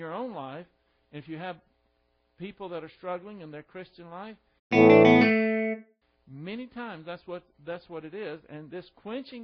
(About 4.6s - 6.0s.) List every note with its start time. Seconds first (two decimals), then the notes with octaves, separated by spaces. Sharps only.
4.72 A2 E3 A3 B3
4.90 D4
5.05 B3
5.21 A3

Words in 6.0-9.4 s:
many times that's what that's what it is. And this quenching